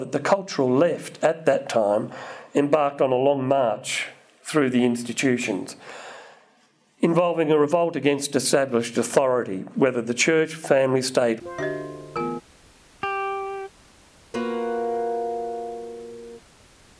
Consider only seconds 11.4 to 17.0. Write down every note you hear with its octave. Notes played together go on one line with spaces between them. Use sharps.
F4 C5
D3 D4 F#4 G4 D#5 E5
E3 A3 B3 F4 G#4 A#4 G#5
G4
A#3 F4 F#4 A#4 B4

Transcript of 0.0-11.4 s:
that the cultural left at that time embarked on a long march through the institutions involving a revolt against established authority, whether the church, family, state,